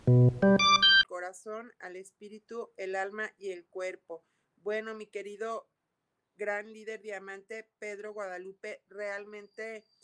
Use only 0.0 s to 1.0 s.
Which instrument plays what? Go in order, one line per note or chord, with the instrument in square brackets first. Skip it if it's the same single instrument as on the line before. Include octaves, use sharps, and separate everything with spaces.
[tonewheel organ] B2
G3
D6
G6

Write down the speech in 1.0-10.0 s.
corazón, al espíritu, el alma y el cuerpo. Bueno, mi querido gran líder diamante Pedro Guadalupe, realmente